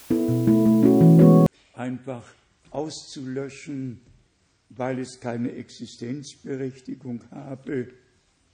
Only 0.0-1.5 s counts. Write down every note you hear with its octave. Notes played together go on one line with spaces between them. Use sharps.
B3 E4 A4
B2
A3 E4
A3
C#4 F#4
E3
G#3 B3 F#4 C#5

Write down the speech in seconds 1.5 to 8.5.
einfach auszulöschen, weil es keine Existenzberechtigung habe.